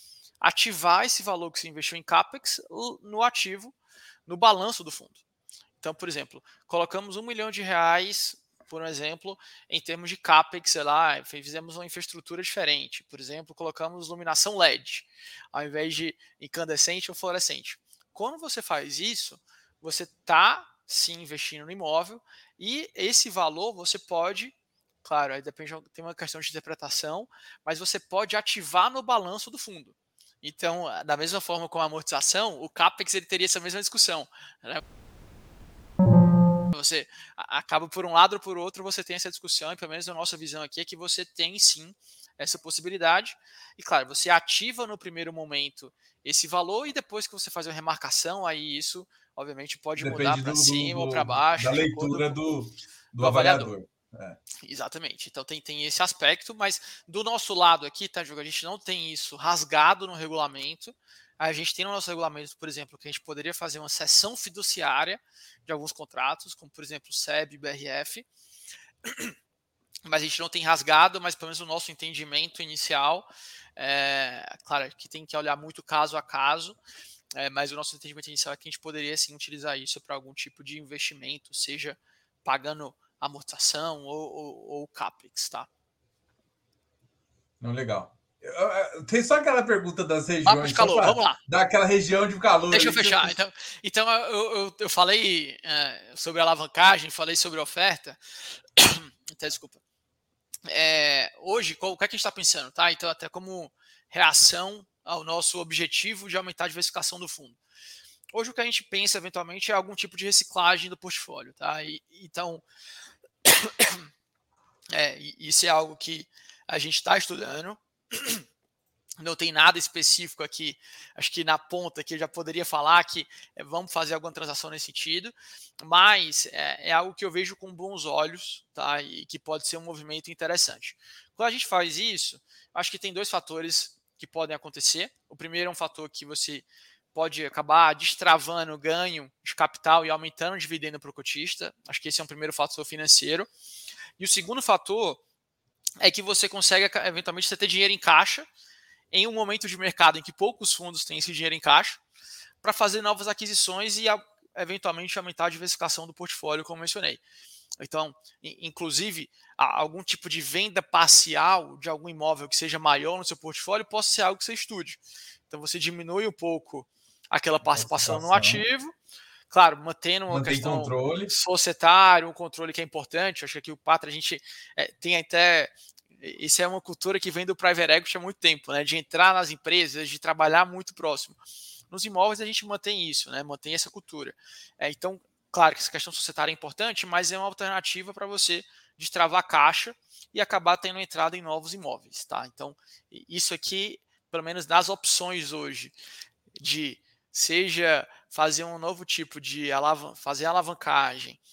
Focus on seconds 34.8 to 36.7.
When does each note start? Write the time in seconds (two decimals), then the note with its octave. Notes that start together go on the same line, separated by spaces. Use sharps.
35.99 F#3
36.06 A#2
36.13 F3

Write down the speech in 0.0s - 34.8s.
ativar esse valor que você investiu em CAPEX no ativo, no balanço do fundo. Então, por exemplo, colocamos um milhão de reais, por exemplo, em termos de CAPEX, sei lá, fizemos uma infraestrutura diferente. Por exemplo, colocamos iluminação LED, ao invés de incandescente ou fluorescente. Quando você faz isso, você está sim investindo no imóvel e esse valor você pode Claro, aí depende, tem uma questão de interpretação, mas você pode ativar no balanço do fundo. Então, da mesma forma com a amortização, o CAPEX ele teria essa mesma discussão. Né?